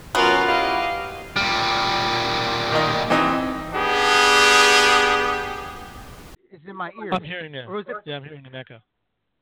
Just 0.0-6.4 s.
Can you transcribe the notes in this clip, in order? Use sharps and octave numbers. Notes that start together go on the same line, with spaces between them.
F#2 B3 C#4 F4 F#4 A#4
E4 G4 D#5 F5
A#2 G3 F6
D#3 D#4
E3 C4 D#4
B3 D4 G4 G#4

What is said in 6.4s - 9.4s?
is it in my ear? I'm hearing it. Or is it? Yeah, I'm hearing an echo.